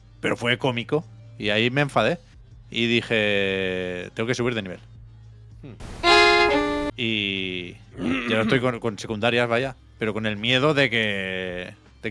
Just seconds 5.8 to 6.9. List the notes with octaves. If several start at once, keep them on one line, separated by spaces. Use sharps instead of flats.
F4 G#4
D4